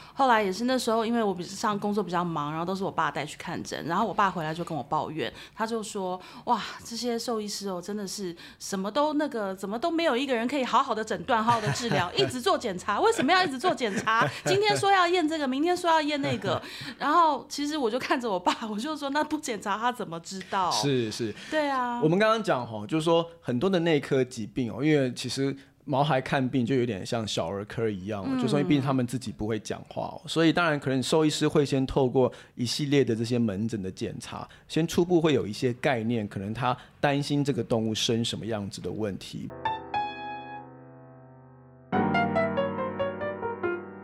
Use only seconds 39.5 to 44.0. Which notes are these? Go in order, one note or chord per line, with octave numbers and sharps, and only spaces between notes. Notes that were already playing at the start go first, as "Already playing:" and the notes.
Already playing: E2 C3
A5
G#5
G2 D#3 F#3 A#3 F#5
F5
E5
C#5
C5
C#5
D5
A#4
F4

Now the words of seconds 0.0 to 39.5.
后来也是那时候，因为我比上工作比较忙，然后都是我爸带去看诊，然后我爸回来就跟我抱怨，他就说：“哇，这些兽。”兽医师哦，真的是什么都那个，怎么都没有一个人可以好好的诊断、好好的治疗， 一直做检查。为什么要一直做检查？今天说要验这个，明天说要验那个。然后其实我就看着我爸，我就说，那不检查他怎么知道？是是，对啊。我们刚刚讲哦，就是说很多的内科疾病哦，因为其实。毛孩看病就有点像小儿科一样，嗯、就说因为毕竟他们自己不会讲话，所以当然可能兽医师会先透过一系列的这些门诊的检查，先初步会有一些概念，可能他担心这个动物生什么样子的问题。